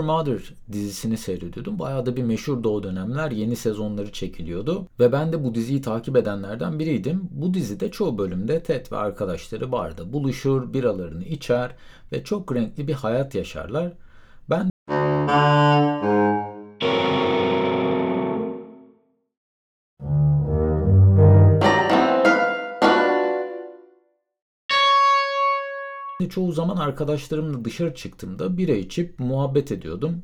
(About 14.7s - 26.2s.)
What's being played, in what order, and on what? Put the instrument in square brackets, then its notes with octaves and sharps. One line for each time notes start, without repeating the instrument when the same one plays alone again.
[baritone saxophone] D2
D3
G#2
[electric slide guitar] A3 C4 F#4 A#4 B4 C#5
[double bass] D2
D#2
G2
G2 D#3
[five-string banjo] F#3 G4 D5 A#5
E3 B3 C4
B4 F5
D4 F4 F#4 A#4 B4
[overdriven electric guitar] C#5